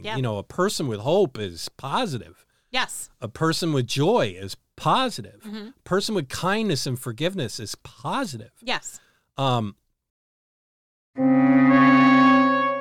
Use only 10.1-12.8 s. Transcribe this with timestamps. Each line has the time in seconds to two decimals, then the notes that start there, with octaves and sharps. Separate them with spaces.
11.20 C#3 C4
11.69 C#5